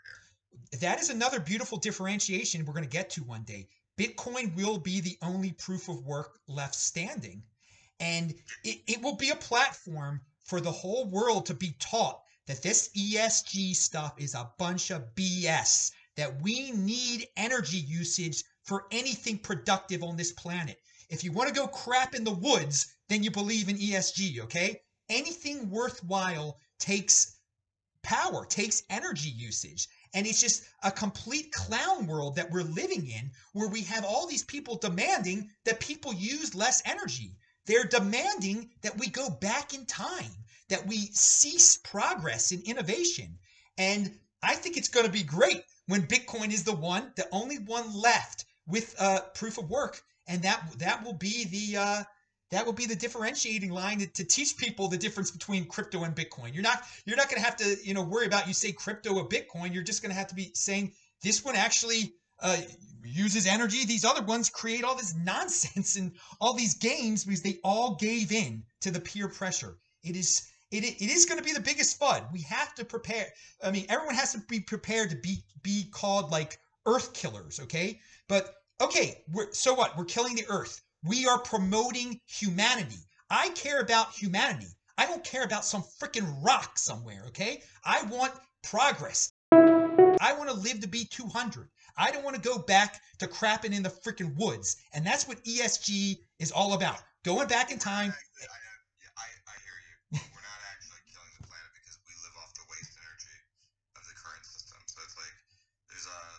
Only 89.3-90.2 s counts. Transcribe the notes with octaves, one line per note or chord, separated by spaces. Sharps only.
E4
F#4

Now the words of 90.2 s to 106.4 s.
I want to live to be 200. I don't want to go back to crapping in the freaking woods. And that's what ESG is all about. Going back in time. I, I, I hear you. We're not actually killing the planet because we live off the waste energy of the current system. So it's like there's a